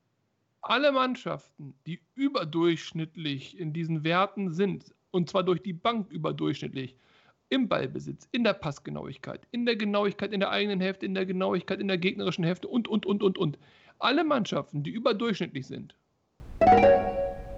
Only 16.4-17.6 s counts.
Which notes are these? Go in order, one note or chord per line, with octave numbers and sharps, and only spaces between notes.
E5
F#5
A#4
G5
C#5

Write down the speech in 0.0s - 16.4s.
alle Mannschaften, die überdurchschnittlich in diesen Werten sind, und zwar durch die Bank überdurchschnittlich, im Ballbesitz, in der Passgenauigkeit, in der Genauigkeit in der eigenen Hälfte, in der Genauigkeit in der gegnerischen Hälfte und, und, und, und, und. Alle Mannschaften, die überdurchschnittlich sind,